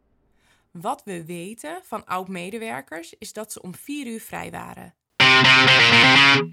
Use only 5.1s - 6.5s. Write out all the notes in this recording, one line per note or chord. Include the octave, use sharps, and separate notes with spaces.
C3
C3
C3
A#2
A#2
C3
C#3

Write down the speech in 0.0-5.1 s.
Wat we weten van oud-medewerkers is dat ze om vier uur vrij waren.